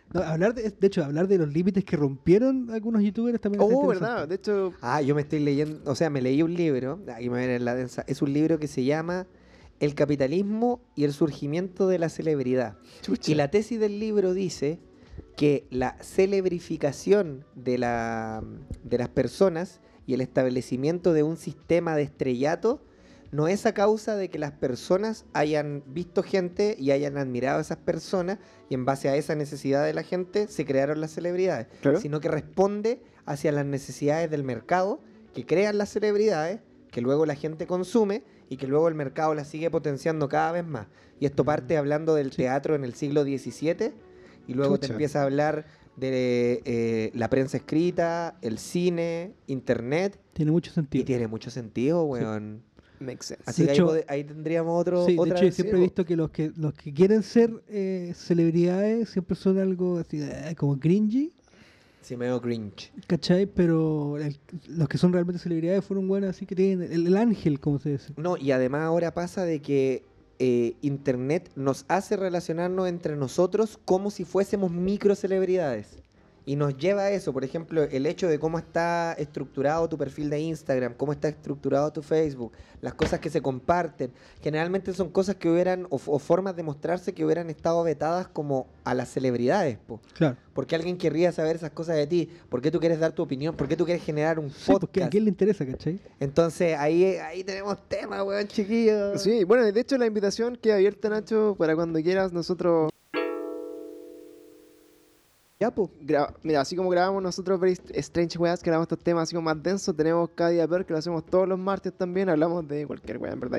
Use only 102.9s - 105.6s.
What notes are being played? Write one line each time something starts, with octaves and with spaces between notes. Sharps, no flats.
D#4 F4 G#4 A4 B4 E5